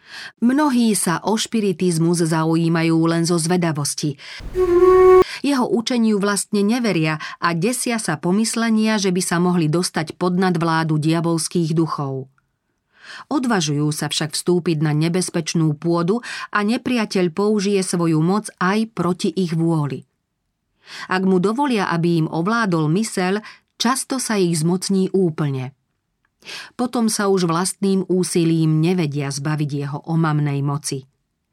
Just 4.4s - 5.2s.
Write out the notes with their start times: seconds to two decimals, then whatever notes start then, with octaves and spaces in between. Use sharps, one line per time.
4.55 F#4
4.67 F4
4.79 F#4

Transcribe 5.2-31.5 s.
Jeho učeniu vlastne neveria a desia sa pomyslenia, že by sa mohli dostať pod nadvládu diabolských duchov. Odvažujú sa však vstúpiť na nebezpečnú pôdu a nepriateľ použije svoju moc aj proti ich vôli. Ak mu dovolia, aby im ovládol mysel, často sa ich zmocní úplne– potom sa už vlastným úsilím nevedia zbaviť jeho omamnej moci.